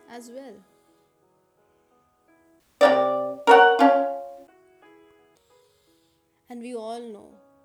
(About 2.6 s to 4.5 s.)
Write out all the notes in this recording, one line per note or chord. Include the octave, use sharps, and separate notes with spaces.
C3 A#3 D5
A#4 C#5 F#5
C#4 F4